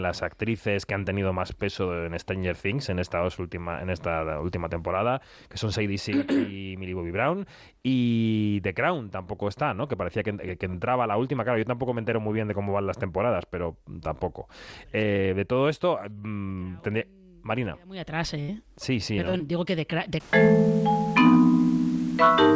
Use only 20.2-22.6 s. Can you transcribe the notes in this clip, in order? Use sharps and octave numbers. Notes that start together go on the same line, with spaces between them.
E3 G#3 A3 A4 C5
G#5
F3 B3 C4 D#4
B4 E5 B5 C#6 E6 F#6
G#2 D#4 G4 A#4 A5